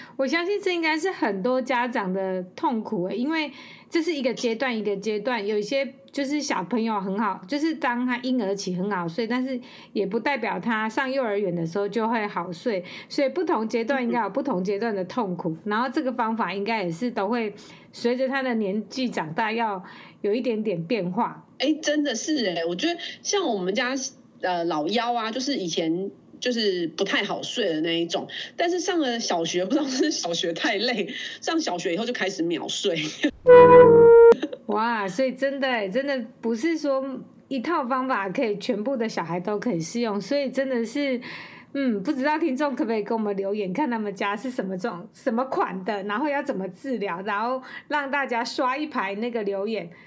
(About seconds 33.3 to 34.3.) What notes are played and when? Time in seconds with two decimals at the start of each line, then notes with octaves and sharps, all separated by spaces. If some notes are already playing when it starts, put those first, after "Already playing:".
33.47 G#2 E3 B4
33.84 A#4